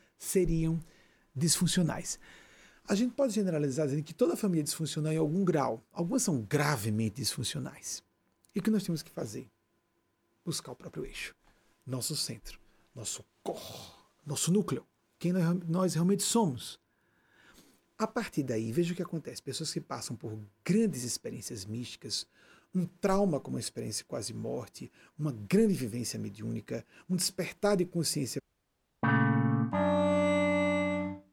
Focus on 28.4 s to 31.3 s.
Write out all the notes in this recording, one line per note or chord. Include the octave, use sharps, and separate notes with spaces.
A#2 C#3 A3
F#2 D4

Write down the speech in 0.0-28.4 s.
seriam disfuncionais. A gente pode generalizar dizendo que toda família é disfuncional em algum grau. Algumas são gravemente disfuncionais. E o que nós temos que fazer? Buscar o próprio eixo, nosso centro, nosso core, nosso núcleo, quem nós realmente somos. A partir daí, veja o que acontece: pessoas que passam por grandes experiências místicas, um trauma como uma experiência quase morte, uma grande vivência mediúnica, um despertar de consciência